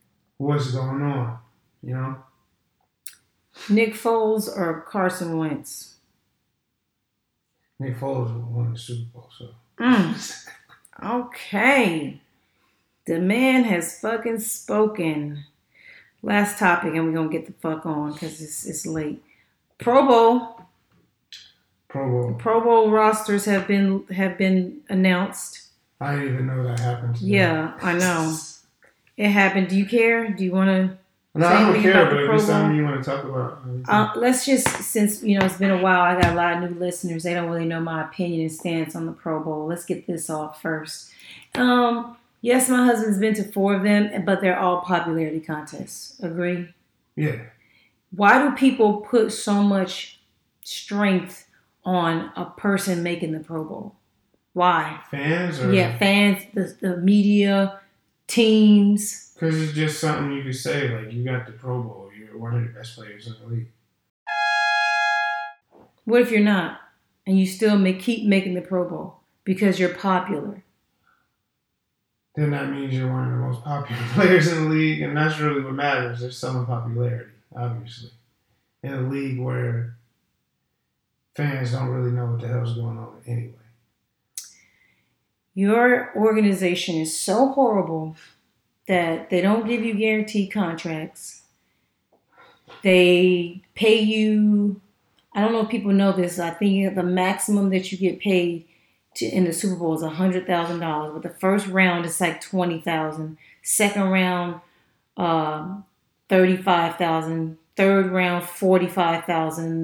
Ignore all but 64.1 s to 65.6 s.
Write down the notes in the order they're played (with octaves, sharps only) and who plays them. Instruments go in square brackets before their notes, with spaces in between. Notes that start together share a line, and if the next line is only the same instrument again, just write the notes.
[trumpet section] F5 G#5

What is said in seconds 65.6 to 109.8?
What if you're not, and you still make, keep making the Pro Bowl because you're popular? Then that means you're one of the most popular players in the league, and that's really what matters. There's some popularity, obviously, in a league where fans don't really know what the hell's going on anyway. Your organization is so horrible that they don't give you guaranteed contracts. They pay you. I don't know if people know this. I think the maximum that you get paid to, in the Super Bowl is hundred thousand dollars. But the first round is like twenty thousand. Second round, uh, thirty-five thousand. Third round, forty-five thousand.